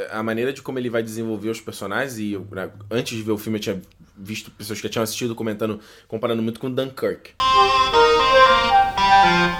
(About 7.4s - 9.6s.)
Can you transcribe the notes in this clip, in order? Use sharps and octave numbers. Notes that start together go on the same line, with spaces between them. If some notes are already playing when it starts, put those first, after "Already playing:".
Already playing: C4
G4
D#4 A#4
C4
C5
A#3
G5
G3
G5
F3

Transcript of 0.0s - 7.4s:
A maneira de como ele vai desenvolver os personagens, e eu, né, antes de ver o filme eu tinha visto pessoas que tinham assistido comentando, comparando muito com Dunkirk.